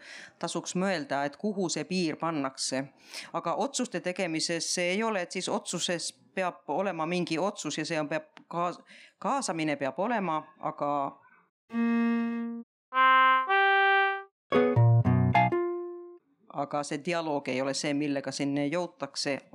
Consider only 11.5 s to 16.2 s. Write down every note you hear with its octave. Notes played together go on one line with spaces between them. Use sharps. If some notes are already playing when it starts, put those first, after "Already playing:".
A#3
C4
G4
B3 G#4 B4 C#5
A#2
F#2 B2
B1 F5 G#5 A5
F4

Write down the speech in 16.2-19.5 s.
aga see dialoog ei ole see, millega sinna jõutakse,